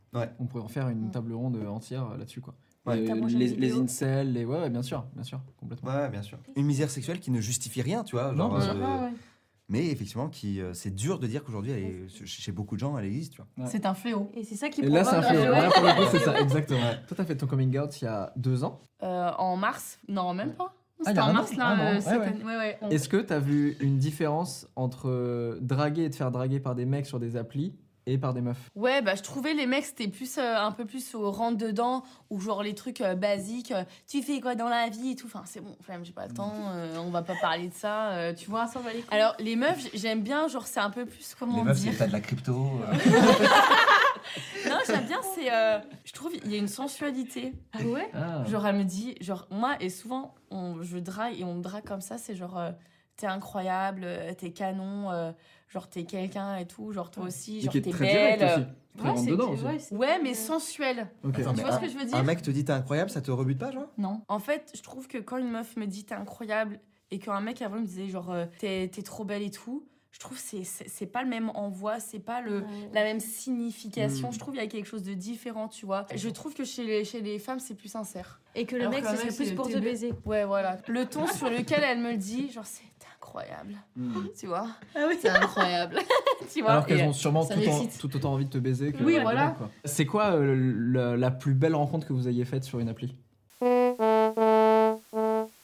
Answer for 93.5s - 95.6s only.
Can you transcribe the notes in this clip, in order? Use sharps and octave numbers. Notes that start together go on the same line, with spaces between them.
B3
A3
A3
A3